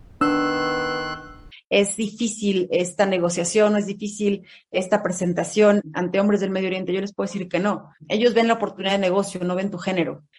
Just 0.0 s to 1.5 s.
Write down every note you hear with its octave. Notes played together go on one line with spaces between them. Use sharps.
D#3 B3 D4 C6 E6 F#6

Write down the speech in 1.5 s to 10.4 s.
es difícil esta negociación es difícil esta presentación ante hombres del Medio Oriente. Yo les puedo decir que no. Ellos ven la oportunidad de negocio, no ven tu género.